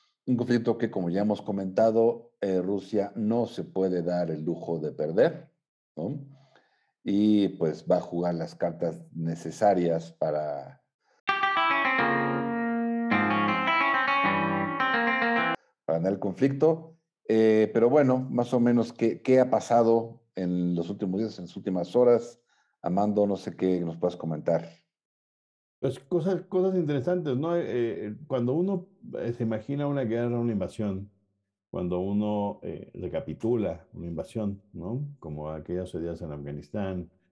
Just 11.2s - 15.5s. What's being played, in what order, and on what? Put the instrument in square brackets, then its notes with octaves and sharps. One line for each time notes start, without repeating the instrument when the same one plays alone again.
[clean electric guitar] G4
G4
E4
C#4
C4
F2 C#3 F3 A#3
G#2 F3 C4
C#4
C4
E4
C#4
C4
C#4
G2 E3 G3
C4
A#3
C4
A#3
E3 C4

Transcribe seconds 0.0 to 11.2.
Un conflicto que, como ya hemos comentado, eh, Rusia no se puede dar el lujo de perder, Y pues va a jugar las cartas necesarias para